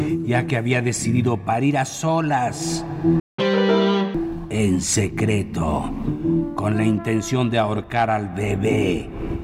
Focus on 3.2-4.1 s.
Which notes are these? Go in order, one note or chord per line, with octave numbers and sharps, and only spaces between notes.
G3 C5
A#4 B4
A#3 E4 A#4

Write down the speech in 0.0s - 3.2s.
ya que había decidido parir a solas,